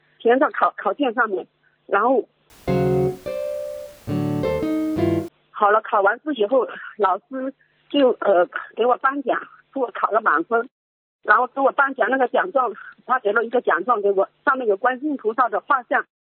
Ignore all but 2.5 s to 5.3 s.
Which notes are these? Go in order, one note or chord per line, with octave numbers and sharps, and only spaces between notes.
D#2 C#3 F#3 F#4 C5 F5
C5 D5
A2 D3 F#3
D#2 A4 C5
D#4
G2 D#3 E4 F4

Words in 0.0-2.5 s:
填到考考卷上面，然后